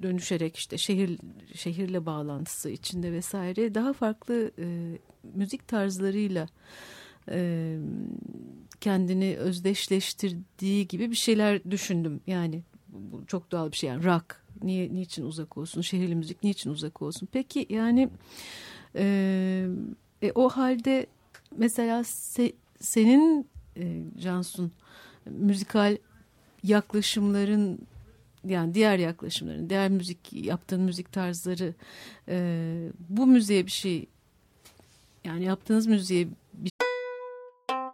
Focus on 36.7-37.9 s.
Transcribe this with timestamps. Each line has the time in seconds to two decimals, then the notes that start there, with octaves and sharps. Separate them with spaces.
36.80 B4
37.69 C4